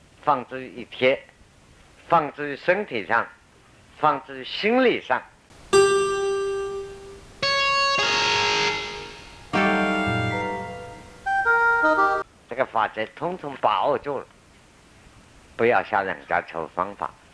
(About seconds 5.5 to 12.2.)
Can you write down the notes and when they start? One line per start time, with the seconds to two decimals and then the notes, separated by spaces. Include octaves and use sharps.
5.73 G4
7.43 C#5
7.99 G#4 A#4
9.53 F#3 G3 A3 D#4 G4 A4 F5 D6
10.06 F#2 A#2
10.31 B4 A#5 B6
11.26 G5
11.45 A#4
11.83 D#4
11.97 G4